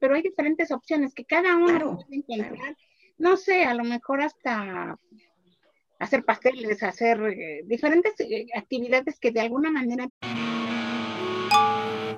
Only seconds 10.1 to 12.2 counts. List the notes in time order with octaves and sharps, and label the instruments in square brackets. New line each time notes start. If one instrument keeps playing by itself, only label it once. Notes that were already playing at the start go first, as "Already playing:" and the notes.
[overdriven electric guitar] A#2 F#4 [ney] A#3
[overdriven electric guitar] A2 D#3
A2 G#3
[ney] F#4
[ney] A4 [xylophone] G#5 D6